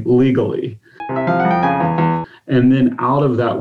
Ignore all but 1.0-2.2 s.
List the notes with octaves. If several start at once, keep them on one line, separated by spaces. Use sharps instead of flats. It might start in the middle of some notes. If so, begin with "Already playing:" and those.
Already playing: G#5
C3
E5
F3 F5
F#5
F2
G5
C#3 G#5
E2
E2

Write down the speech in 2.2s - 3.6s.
And then out of that,